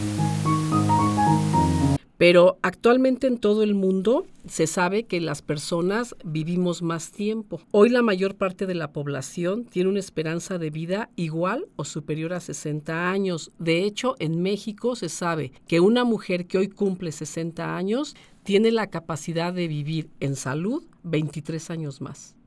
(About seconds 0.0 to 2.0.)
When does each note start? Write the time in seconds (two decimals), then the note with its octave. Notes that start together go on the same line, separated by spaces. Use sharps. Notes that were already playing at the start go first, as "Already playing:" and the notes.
Already playing: G#2
0.18 D#3 G#5
0.45 D#3 C#6
0.71 G#2 D#6
0.89 A#5
0.99 G#2 C#6
1.17 G#5
1.26 D#3 A#5
1.53 F2 A#5
1.81 C#3